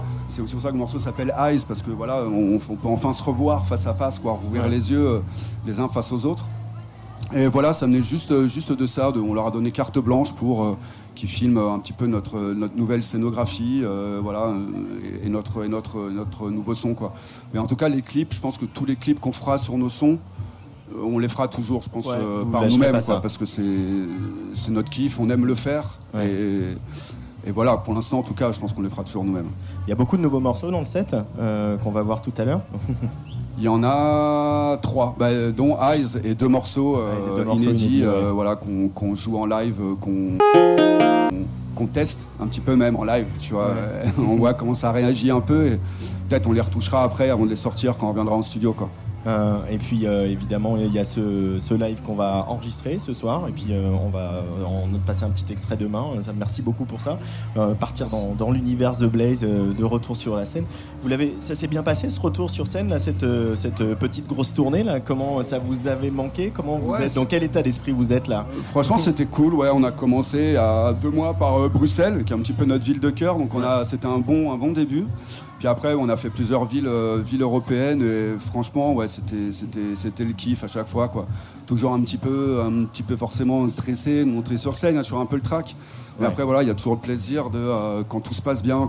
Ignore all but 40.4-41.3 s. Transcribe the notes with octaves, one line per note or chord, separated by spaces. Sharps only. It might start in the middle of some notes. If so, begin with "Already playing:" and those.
Already playing: G#4
F3
D#4
A#3